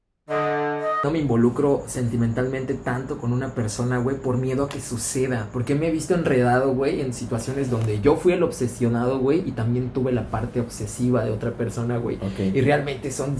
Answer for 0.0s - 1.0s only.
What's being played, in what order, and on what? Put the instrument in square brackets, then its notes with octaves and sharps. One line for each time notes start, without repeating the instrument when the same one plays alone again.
[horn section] D3 [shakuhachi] D#5
[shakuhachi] D#5